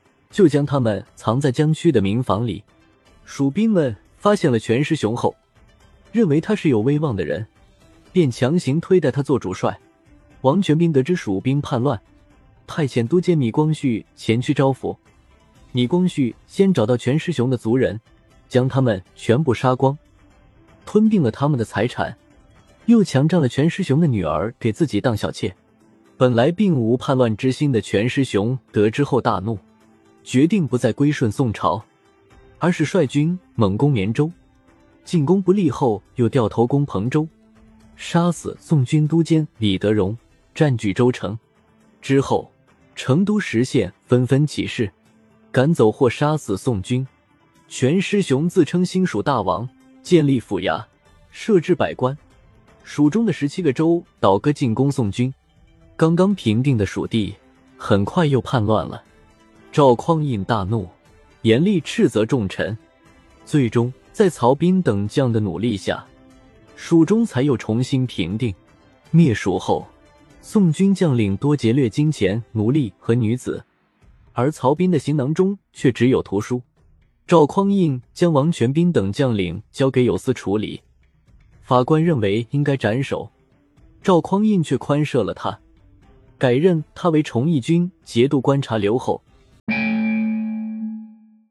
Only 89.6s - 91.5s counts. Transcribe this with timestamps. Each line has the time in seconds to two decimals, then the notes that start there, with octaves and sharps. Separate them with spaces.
89.68 A3 C#5 G5 G#5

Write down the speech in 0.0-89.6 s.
就将他们藏在江区的民房里。蜀兵们。发现了全师雄后，认为他是有威望的人，便强行推戴他做主帅。王全斌得知蜀兵叛乱，派遣都监米光绪前去招抚。米光绪先找到全师雄的族人，将他们全部杀光，吞并了他们的财产，又强占了全师雄的女儿给自己当小妾。本来并无叛乱之心的全师雄得知后大怒，决定不再归顺宋朝。而是率军猛攻绵州，进攻不利后，又掉头攻彭州，杀死宋军都监李德荣，占据州城。之后，成都十县纷纷起事，赶走或杀死宋军。全师雄自称新蜀大王，建立府衙，设置百官。蜀中的十七个州倒戈进攻宋军，刚刚平定的蜀地很快又叛乱了。赵匡胤大怒。严厉斥责重臣，最终在曹彬等将的努力下，蜀中才又重新平定。灭蜀后，宋军将领多劫掠金钱、奴隶和女子，而曹彬的行囊中却只有图书。赵匡胤将王全斌等将领交给有司处理，法官认为应该斩首，赵匡胤却宽赦了他，改任他为崇义军节度观察留后。